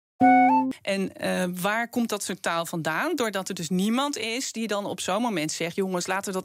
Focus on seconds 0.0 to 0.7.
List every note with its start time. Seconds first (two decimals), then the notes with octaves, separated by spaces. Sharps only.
0.21 C4 F#5
0.49 A5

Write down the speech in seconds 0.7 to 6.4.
En eh, waar komt dat soort taal vandaan? Doordat er dus niemand is die dan op zo'n moment zegt: jongens, laten we dat